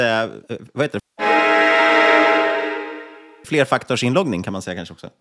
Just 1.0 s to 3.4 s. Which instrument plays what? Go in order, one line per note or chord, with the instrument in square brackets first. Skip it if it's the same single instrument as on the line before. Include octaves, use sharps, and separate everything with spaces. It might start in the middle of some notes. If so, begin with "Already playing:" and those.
[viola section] D#4 G#4 A#4 [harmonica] C5 E5 G#5